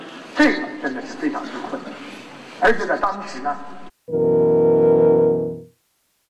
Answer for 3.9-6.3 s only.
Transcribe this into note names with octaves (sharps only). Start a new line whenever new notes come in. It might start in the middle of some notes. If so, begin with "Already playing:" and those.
F#2 B2 E3 A#4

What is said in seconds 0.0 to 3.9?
这个真的是非常之困难。而且在当时呢，